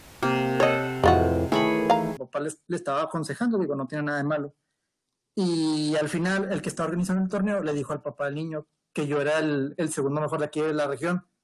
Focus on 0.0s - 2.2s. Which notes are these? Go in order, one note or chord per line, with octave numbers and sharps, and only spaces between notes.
C3 A#3
A4 C#5 D#5 F#5
F2 A2 E3 G#3 F4 F#4
D#3 E3 A3 G#4 C#5 B5
F5 A#5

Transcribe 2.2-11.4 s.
papá le estaba aconsejando, digo, no tiene nada de malo y al final, el que está organizando el torneo le dijo al papá del niño que yo era el, el segundo mejor de aquí de la región.